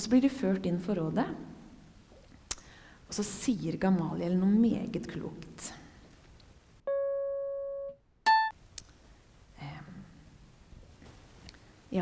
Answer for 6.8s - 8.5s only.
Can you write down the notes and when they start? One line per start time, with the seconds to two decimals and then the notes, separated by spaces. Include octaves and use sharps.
6.87 C#5
8.26 A5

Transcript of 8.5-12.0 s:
Ehm, I